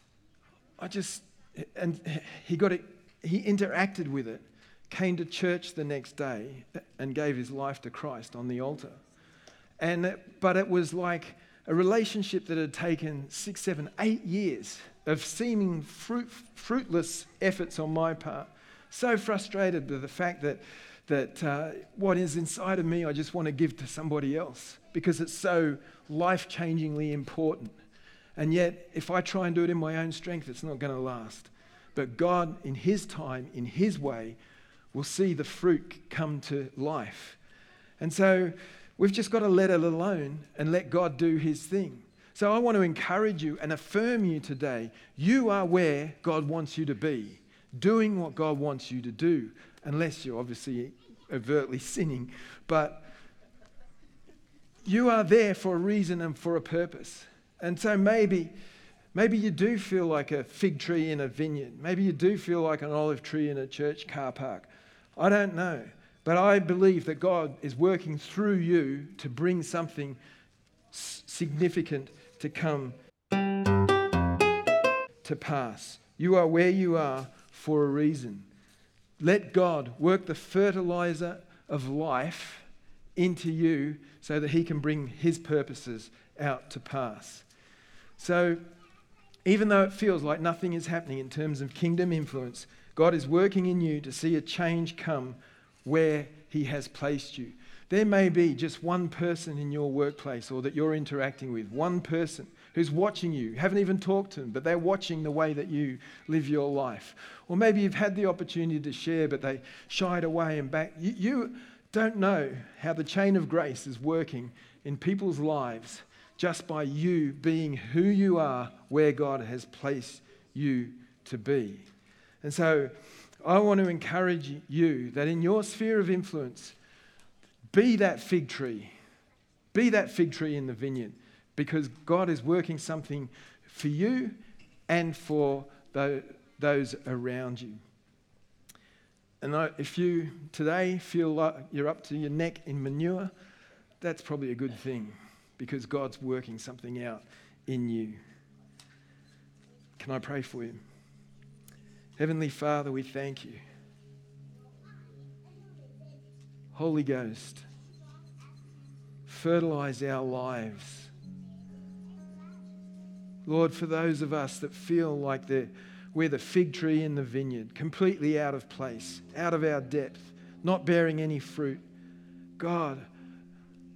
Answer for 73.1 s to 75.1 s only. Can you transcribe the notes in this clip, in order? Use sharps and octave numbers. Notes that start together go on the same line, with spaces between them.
G3
G2
G4
F2
G#4
E5
C5